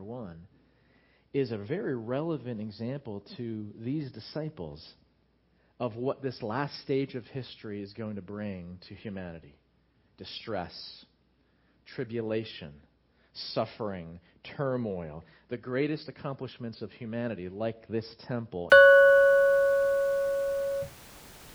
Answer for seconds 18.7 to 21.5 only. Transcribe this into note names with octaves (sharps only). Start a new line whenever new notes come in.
C#5 F#6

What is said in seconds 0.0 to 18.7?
one, is a very relevant example to these disciples of what this last stage of history is going to bring to humanity distress, tribulation, suffering, turmoil, the greatest accomplishments of humanity, like this temple